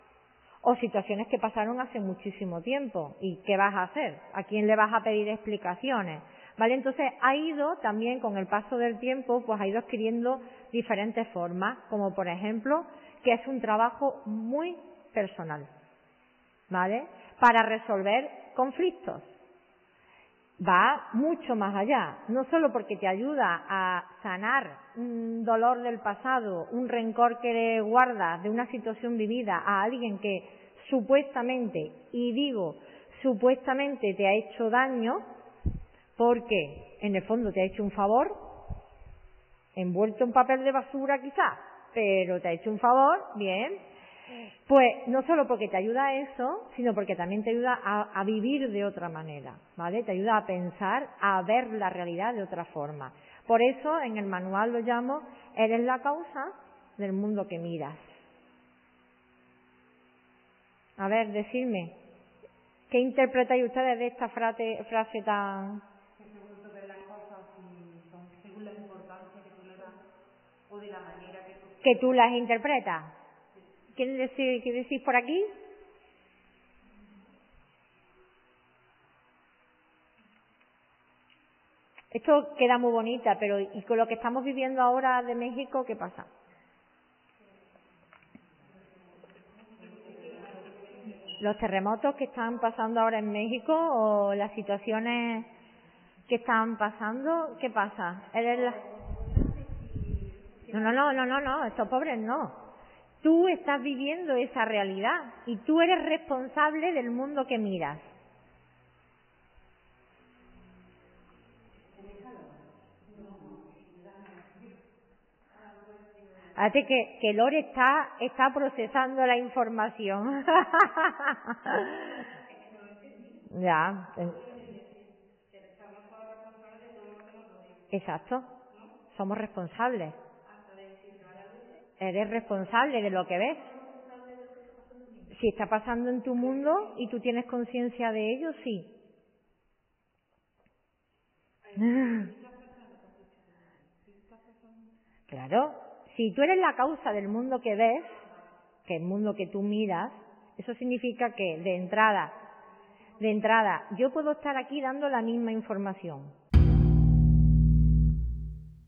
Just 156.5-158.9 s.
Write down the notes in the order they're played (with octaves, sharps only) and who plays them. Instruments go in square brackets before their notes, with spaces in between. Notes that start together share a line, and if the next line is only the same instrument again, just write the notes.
[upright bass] A#1 D#2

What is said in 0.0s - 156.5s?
o situaciones que pasaron hace muchísimo tiempo. ¿Y qué vas a hacer? ¿A quién le vas a pedir explicaciones? ¿Vale? Entonces ha ido también con el paso del tiempo, pues ha ido adquiriendo diferentes formas, como por ejemplo, que es un trabajo muy personal. ¿Vale? Para resolver conflictos. Va mucho más allá, no solo porque te ayuda a sanar un dolor del pasado, un rencor que guardas de una situación vivida a alguien que supuestamente, y digo supuestamente te ha hecho daño, porque en el fondo te ha hecho un favor, envuelto en papel de basura quizás, pero te ha hecho un favor, bien, pues no solo porque te ayuda a eso, sino porque también te ayuda a, vivir de otra manera, ¿vale? Te ayuda a pensar, a ver la realidad de otra forma. Por eso en el manual lo llamo, eres la causa del mundo que miras. A ver, decidme, ¿qué interpretáis ustedes de esta frase, frase tan... Que según tú ves las cosas, si son según la que tú las interpretas. ¿Quiere decir, ¿Qué decís por aquí? Esto queda muy bonita, pero ¿y con lo que estamos viviendo ahora de México, qué pasa? los terremotos que están pasando ahora en México o las situaciones que están pasando, ¿qué pasa? ¿Eres la... No, no, no, no, no, no, estos pobres no. Tú estás viviendo esa realidad y tú eres responsable del mundo que miras. Fíjate que, que Lore está, está procesando la información. ya. Exacto. Somos responsables. Eres responsable de lo que ves. Si está pasando en tu mundo y tú tienes conciencia de ello, sí. Claro, si tú eres la causa del mundo que ves, que el mundo que tú miras, eso significa que de entrada, de entrada, yo puedo estar aquí dando la misma información,